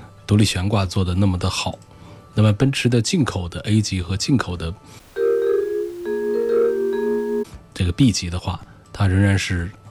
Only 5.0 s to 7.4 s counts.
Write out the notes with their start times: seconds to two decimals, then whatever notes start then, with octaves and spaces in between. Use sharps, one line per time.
5.16 F4 G4 A#4
5.42 G4
5.47 G#4
5.60 F4
6.05 A#3 G#4
6.34 A#4
6.42 G#4
6.49 F4 G4 A#4
6.64 G4
6.93 A#3 G#4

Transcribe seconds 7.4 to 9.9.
这个 B 级的话，它仍然是